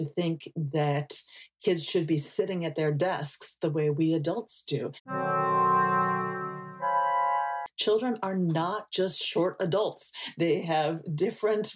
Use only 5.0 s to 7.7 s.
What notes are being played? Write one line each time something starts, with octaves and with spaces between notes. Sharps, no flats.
B2 D3 D#3 F#3 C4
C5 C#5 F5 G#5 B5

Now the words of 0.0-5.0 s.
think that kids should be sitting at their desks the way we adults do.